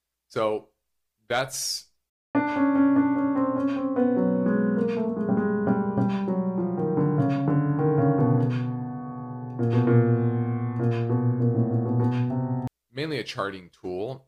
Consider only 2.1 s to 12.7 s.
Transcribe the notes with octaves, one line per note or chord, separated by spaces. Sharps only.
D4
C#4
C#4
D4
C#4
C4
C#4
C4
B3
F#3
G#3
A#3
A3
A3
G#3
G3
G#3
G3
G3
F#3
F3
D#3
D3
C#3
D3
D#3
C#3
B2
A#2
B2
A#2
A#2
B2
A#2
A2
A#2
B2
B2
C3